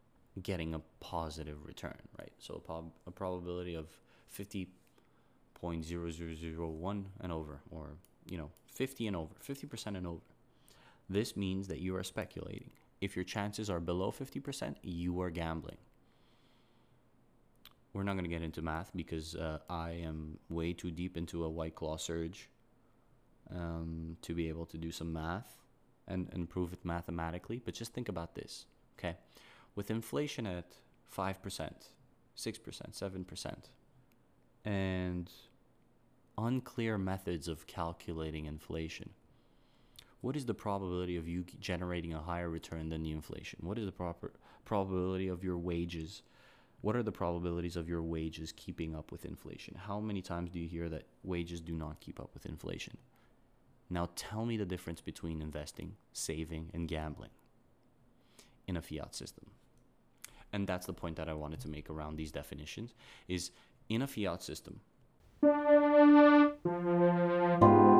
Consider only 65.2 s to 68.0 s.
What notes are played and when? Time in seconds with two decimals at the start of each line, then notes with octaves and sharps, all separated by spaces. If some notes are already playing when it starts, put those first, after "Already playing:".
65.43 D4
66.65 F3
67.61 G#2 B3 F4 G4